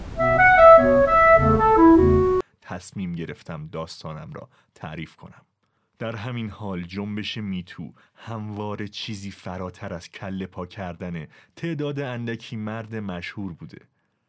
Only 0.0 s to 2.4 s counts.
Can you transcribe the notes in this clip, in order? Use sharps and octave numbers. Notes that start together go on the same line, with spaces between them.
B2 B3 E5
F#5
E5
B2 B3 C#5
E5
E2 C#3 A3 A4
A4
E4
E2 C#3 A3 F#4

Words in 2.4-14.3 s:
تصمیم گرفتم داستانم را تعریف کنم. در همین حال جنبش میتو همواره چیزی فراتر از کله پا کردن تعداد اندکی مرد مشهور بوده.